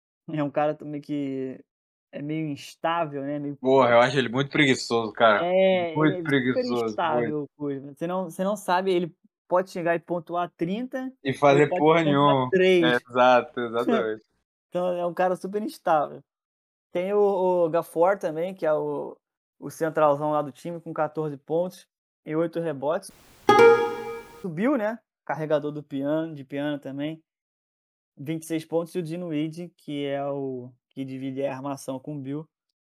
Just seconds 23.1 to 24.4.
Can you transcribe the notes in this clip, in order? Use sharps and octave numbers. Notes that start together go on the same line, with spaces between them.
G#4
A#4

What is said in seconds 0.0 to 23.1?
É um cara também que é meio instável, né? Meio... Porra, eu acho ele muito preguiçoso, cara. É, muito é preguiçoso. instável, muito. Você não, você não sabe, ele pode chegar e pontuar 30 e fazer porra nenhuma. 3. É, exato, exatamente. então é um cara super instável. Tem o, o Gafor também, que é o, o centralzão lá do time, com 14 pontos e 8 rebotes.